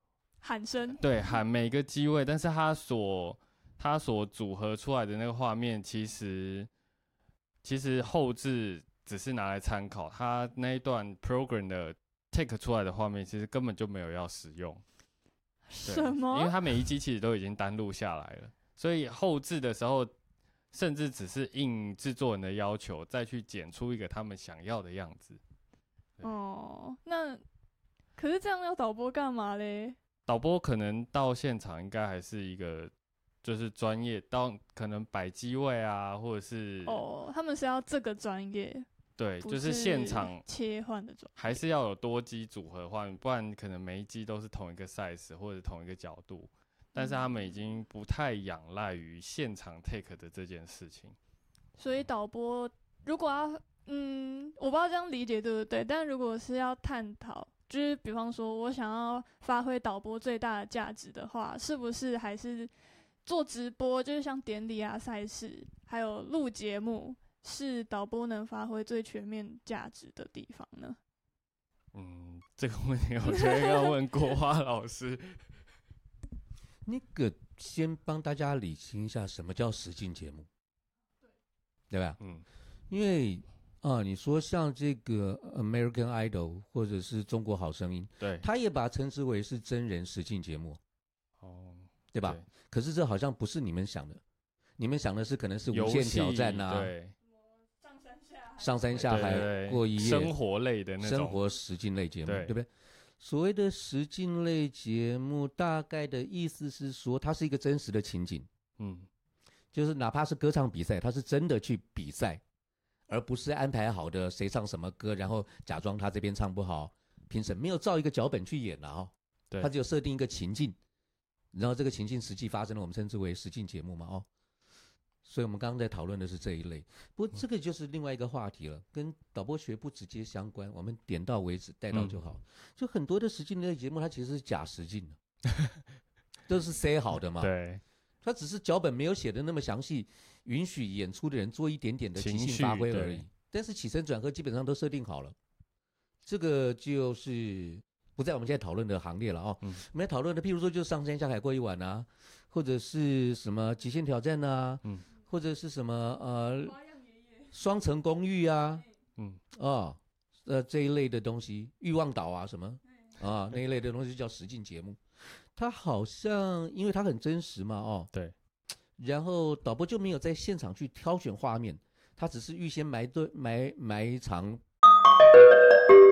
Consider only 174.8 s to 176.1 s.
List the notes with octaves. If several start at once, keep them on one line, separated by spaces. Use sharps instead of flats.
D#6
C#6
D#5
B4
C#5
D5
G4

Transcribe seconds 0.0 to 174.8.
喊声，对，喊每个机位，但是他所他所组合出来的那个画面，其实 其实后置只是拿来参考，他那一段 program 的 take 出来的画面，其实根本就没有要使用。什么？因为他每一机其实都已经单录下来了，所以后置的时候，甚至只是应制作人的要求，再去剪出一个他们想要的样子。哦，那可是这样要导播干嘛嘞？导播可能到现场应该还是一个，就是专业到可能摆机位啊，或者是哦，他们是要这个专业。对，就是现场切换的，还是要有多机组合换，不然可能每一机都是同一个 size 或者同一个角度。但是他们已经不太仰赖于现场 take 的这件事情。所以导播如果要，嗯，我不知道这样理解对不对，但如果是要探讨，就是比方说我想要发挥导播最大的价值的话，是不是还是做直播，就是像典礼啊、赛事，还有录节目？是导播能发挥最全面价值的地方呢？嗯，这个问题我觉得要问国华老师。那个先帮大家理清一下，什么叫实境节目？对，对吧？嗯，因为 啊，你说像这个 American Idol 或者是中国好声音，对，他也把它称之为是真人实境节目。哦，对吧？对，可是这好像不是你们想的，你们想的是可能是无限挑战呐、啊，对。上山下海过一夜，生活类的那种生活实境类节目，对，对不对？所谓的实境类节目，大概的意思是说，它是一个真实的情景，嗯，就是哪怕是歌唱比赛，它是真的去比赛，而不是安排好的谁唱什么歌，然后假装他这边唱不好，评审没有照一个脚本去演了哦，对，他只有设定一个情境，然后这个情境实际发生了，我们称之为实境节目嘛，哦。所以，我们刚刚在讨论的是这一类，不过这个就是另外一个话题了，跟导播学不直接相关。我们点到为止，带到就好。就很多的实境类节目，它其实是假实境的，都是塞好的嘛。对，它只是脚本没有写的那么详细，允许演出的人做一点点的即兴发挥而已。但是起承转合基本上都设定好了，这个就是不在我们现在讨论的行列了哦。嗯、我们要讨论的，譬如说，就是上山下海过一晚啊，或者是什么极限挑战啊，嗯。或者是什么呃，双层公寓啊，嗯。哦，呃这一类的东西，欲望岛啊什么啊那一类的东西叫实境节目，它好像因为它很真实嘛哦，对，然后导播就没有在现场去挑选画面，他只是预先埋对埋埋藏